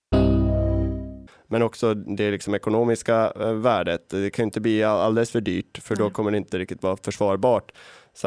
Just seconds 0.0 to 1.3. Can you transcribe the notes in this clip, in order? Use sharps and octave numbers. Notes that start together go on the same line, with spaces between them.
B1 G2 G3 C4 E4 D#5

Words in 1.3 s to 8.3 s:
men också det liksom ekonomiska uh, värdet. Det kan inte bli alldeles för dyrt, för då kommer det inte riktigt vara försvarbart. Så